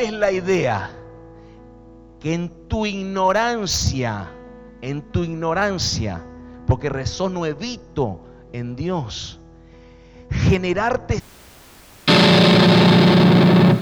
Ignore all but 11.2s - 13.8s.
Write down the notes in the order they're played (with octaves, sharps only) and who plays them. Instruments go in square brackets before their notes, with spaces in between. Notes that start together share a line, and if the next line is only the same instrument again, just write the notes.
[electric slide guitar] A#2 D3 F3 F#3 G#3 D4